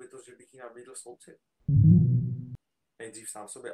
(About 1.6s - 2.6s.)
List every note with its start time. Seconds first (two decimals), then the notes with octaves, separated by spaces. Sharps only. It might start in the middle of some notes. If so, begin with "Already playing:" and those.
1.69 C#3
1.76 G#2
1.84 D#3
1.91 F3
1.99 B2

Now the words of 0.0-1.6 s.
bytost, že bych jí nabídl svou